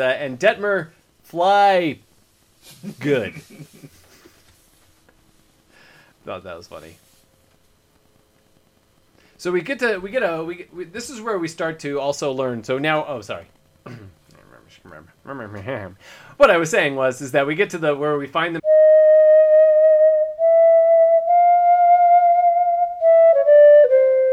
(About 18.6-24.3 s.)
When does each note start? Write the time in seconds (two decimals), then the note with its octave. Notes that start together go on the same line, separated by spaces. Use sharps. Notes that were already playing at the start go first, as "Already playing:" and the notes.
18.65 D#5
20.39 E5
21.27 F5
23.01 E5
23.34 C#5
23.45 D5
23.84 B4
23.89 C5